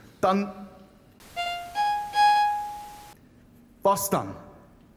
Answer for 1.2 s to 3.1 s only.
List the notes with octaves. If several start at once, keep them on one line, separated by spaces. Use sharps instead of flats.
F5
G#5
G#5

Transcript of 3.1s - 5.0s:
was dann?